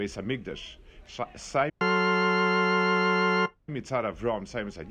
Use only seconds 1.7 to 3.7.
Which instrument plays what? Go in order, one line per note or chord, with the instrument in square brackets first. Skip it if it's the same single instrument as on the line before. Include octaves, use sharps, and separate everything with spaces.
[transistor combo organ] F#3 A4 C6 F6